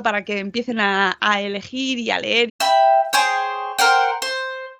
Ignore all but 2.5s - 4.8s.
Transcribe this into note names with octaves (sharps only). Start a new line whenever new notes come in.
E5 G5 B5
G#4 C5 C#5 G5
A#4 C5 F#5 G5
C5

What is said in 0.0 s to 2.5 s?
para que empiecen a, a elegir y a leer